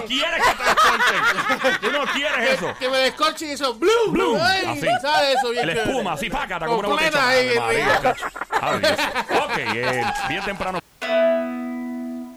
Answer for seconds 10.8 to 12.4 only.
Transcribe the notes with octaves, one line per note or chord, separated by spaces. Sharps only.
B3 E4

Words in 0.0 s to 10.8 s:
quieres que te descorten. Tú no quieres eso. Que, que me descorchen eso. Bloom. Bloom, Ay, así. ¿Sabes eso? Bien El chévere. espuma, así, pácata, como una Completa botella. ahí, Ave. María. Ok, eh, bien temprano